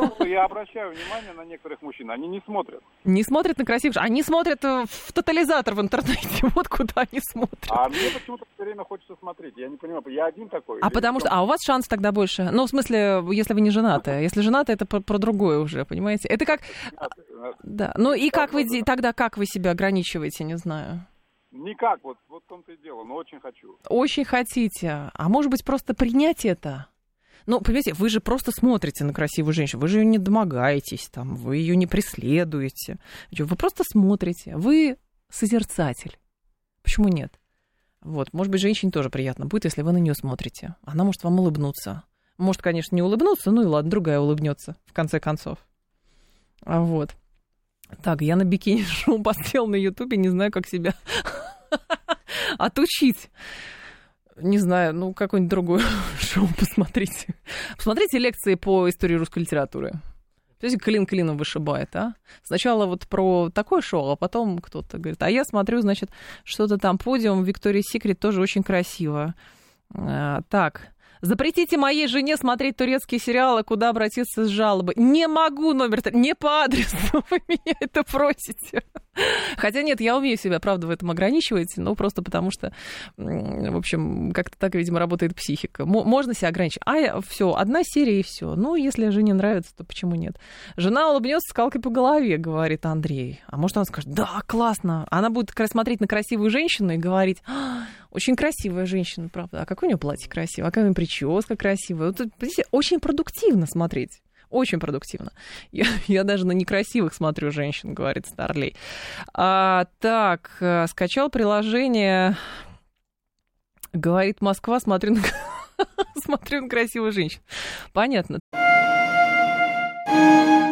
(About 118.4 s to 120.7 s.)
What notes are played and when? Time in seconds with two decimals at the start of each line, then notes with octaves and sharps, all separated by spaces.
118.56 F5
120.09 D#4 G#5